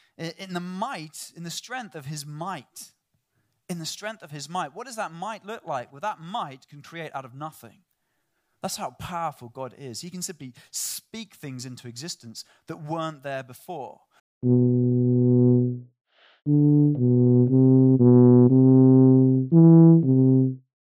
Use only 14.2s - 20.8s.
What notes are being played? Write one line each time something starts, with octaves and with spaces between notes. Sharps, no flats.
B2
D3
B2
C3
B2
C3
E3
C3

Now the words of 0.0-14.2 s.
in the might, in the strength of His might. In the strength of His might. What does that might look like? Well, that might can create out of nothing. That's how powerful God is. He can simply speak things into existence that weren't there before.